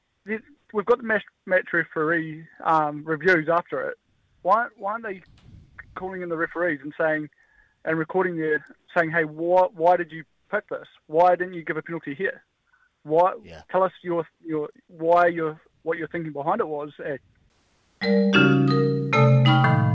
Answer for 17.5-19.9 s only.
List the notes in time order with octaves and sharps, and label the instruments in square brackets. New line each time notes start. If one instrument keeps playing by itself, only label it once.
[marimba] G3 G#3 A#4 D5
C#3 F3 C#4 D#4 F#4 G4
A#4 D#6
C3 A3 A4 D5 G#5 D#6
G#3 D#4 G5 B5 C#6 F6
A2 D#3 F3 B5